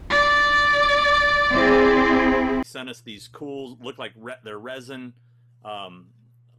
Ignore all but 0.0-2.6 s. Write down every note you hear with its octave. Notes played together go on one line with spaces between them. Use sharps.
D5
C4 E4 G#4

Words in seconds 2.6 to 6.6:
sent us these cool, look like re- they're resin, um,